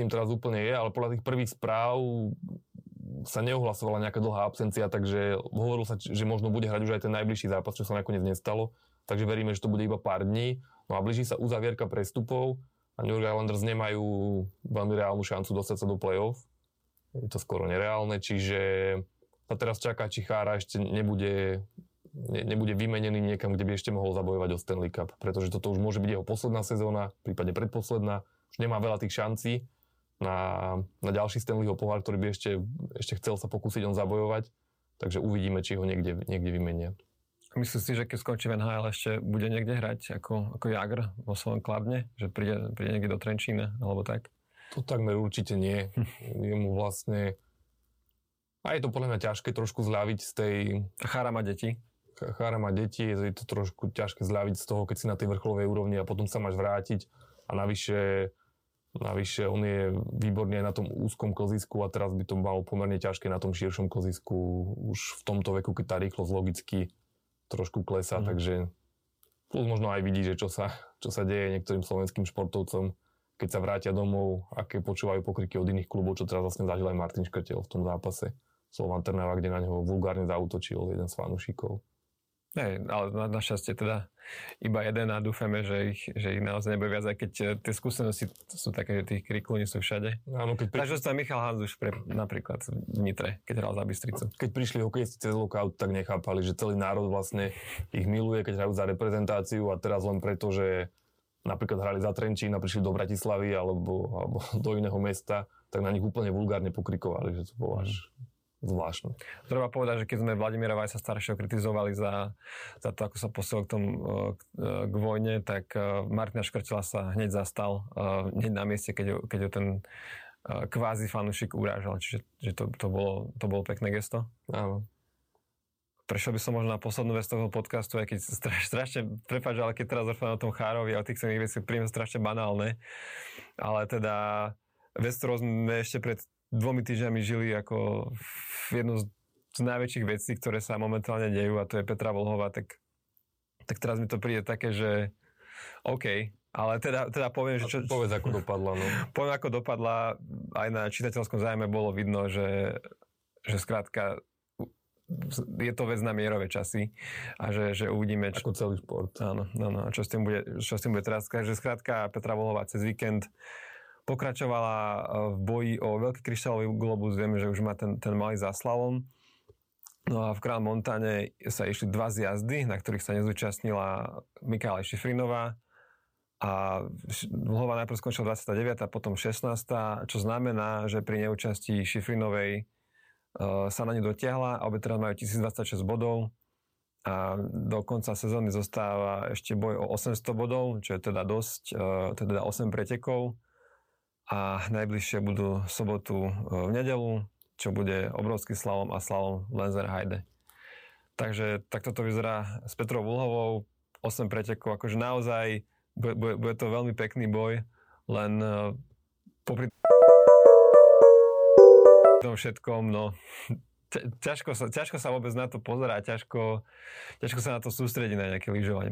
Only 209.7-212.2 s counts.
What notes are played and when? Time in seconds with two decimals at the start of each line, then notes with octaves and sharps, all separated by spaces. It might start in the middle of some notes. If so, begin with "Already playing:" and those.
209.85 E5
209.90 B4 D5
210.02 E5
210.08 B4 D5
210.27 B4 D5
210.46 A#4 C#5
210.74 B4 D5
211.02 A#4 C#5
211.58 G4 B4
211.85 B4 D5
212.05 E5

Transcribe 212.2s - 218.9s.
tom všetkom, no ťažko sa, ťažko sa vôbec na to pozerať, ťažko, ťažko sa na to sústrediť na nejaké lyžovanie